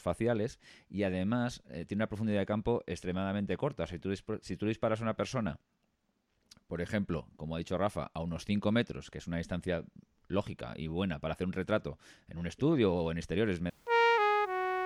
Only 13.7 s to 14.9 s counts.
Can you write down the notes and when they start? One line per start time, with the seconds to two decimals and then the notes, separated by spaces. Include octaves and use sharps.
13.89 A#4
14.18 G#4
14.46 F#4